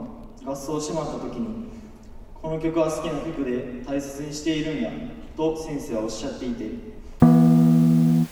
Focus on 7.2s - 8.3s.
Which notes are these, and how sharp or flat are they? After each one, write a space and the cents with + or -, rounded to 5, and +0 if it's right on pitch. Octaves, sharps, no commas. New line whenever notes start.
E3 +0 B3 -40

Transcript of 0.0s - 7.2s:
1を合奏してもらった時に この曲は好きな曲で大切にしているんやと先生はおっしゃっていて